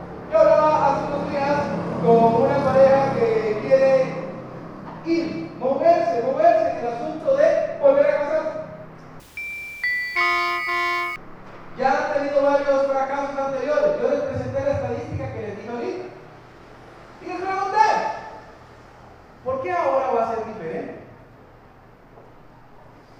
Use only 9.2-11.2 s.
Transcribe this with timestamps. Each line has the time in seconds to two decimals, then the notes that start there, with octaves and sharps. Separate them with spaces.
9.37 D7
9.84 B6
10.16 F4 D#6 B6 C#7
10.67 F4